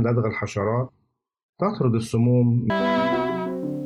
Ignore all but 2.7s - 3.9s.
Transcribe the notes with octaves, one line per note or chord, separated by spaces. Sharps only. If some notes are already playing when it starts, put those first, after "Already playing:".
Already playing: G3 E4
B3
C3
F#4
F#3
C4
D3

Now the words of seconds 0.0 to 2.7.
لدغ الحشرات تطرد السموم